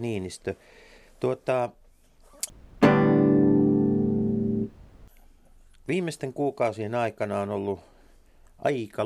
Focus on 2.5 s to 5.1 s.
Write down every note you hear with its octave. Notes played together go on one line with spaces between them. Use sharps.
A2 D3 G3 B3 D4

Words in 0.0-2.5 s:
Niinistö. Tuota,